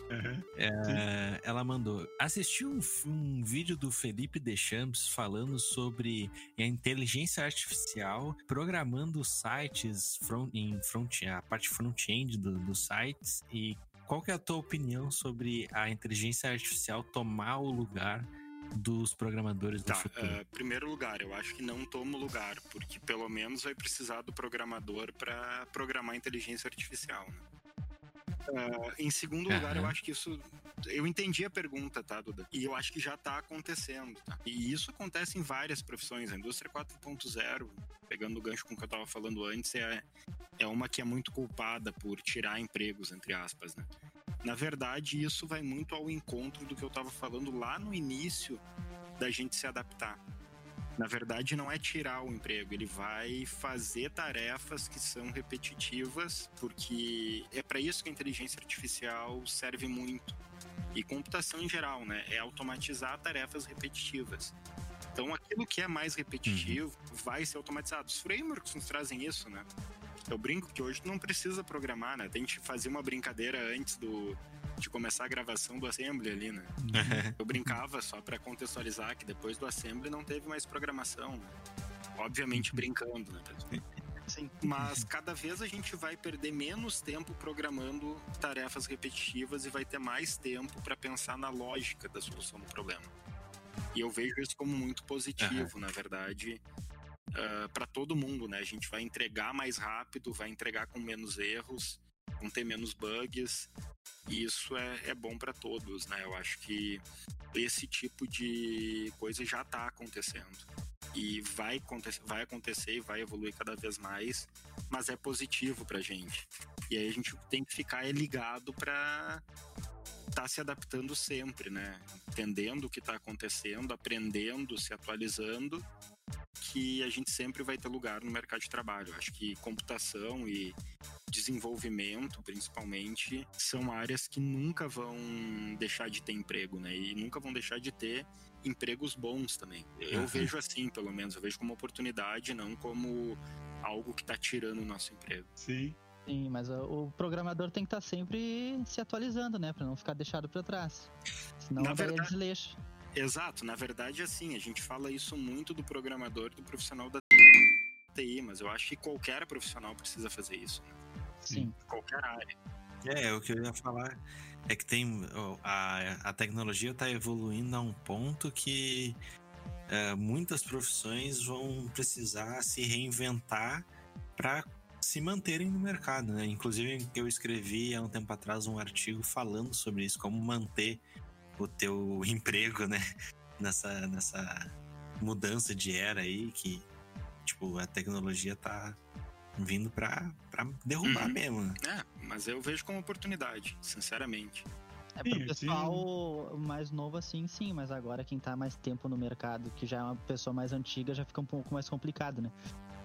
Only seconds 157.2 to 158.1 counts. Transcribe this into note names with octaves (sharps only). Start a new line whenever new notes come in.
C7
D#7
B6
D7